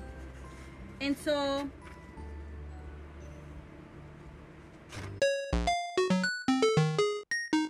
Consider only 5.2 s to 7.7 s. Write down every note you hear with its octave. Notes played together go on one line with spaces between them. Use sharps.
C#5
A#1
F5
F#4
F#3
F#6
C4
A4
D#3
G#4
A#6
D#4